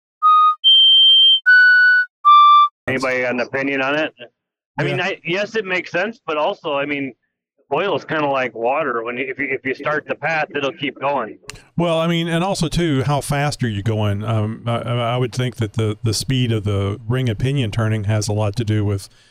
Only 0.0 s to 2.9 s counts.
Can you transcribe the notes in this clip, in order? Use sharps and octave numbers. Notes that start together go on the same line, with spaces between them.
D#6
G7
F#6
D6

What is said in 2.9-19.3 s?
Anybody got an opinion on it? I mean, I, yes, it makes sense, but also, I mean, oil is kind of like water. When you, if you if you start the path, it'll keep going. Well, I mean, and also too, how fast are you going? Um, I, I would think that the the speed of the ring and pinion turning has a lot to do with